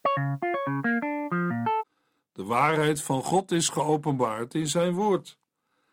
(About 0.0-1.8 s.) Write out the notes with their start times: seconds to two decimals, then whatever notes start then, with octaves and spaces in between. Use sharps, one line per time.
0.05 C#5
0.17 C#3
0.42 F4
0.54 C#5
0.67 C#3
0.84 A#3
1.02 D4
1.32 F3
1.50 A#2
1.66 A4